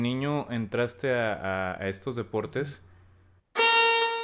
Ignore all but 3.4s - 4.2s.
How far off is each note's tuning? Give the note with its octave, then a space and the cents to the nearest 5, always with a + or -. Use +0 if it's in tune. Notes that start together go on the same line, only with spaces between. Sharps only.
A#4 -25